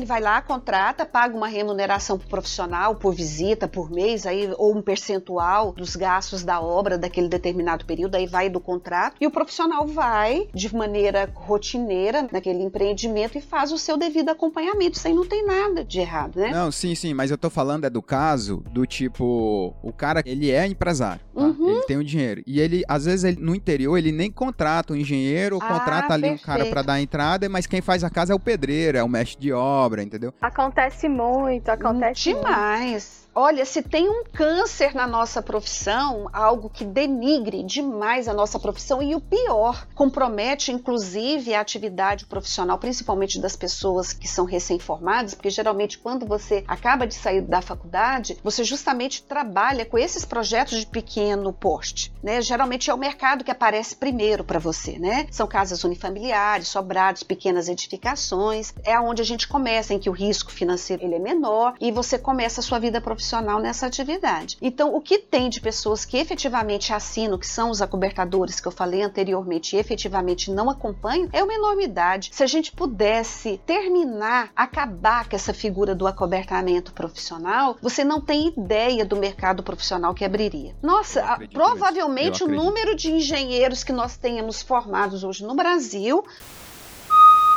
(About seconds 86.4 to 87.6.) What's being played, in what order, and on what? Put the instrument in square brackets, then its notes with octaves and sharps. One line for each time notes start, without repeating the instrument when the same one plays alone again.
[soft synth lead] D#6